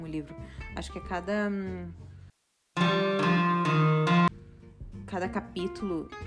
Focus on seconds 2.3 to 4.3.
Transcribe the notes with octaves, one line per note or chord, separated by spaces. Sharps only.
F3
G3
D#3
F3
D#3
F3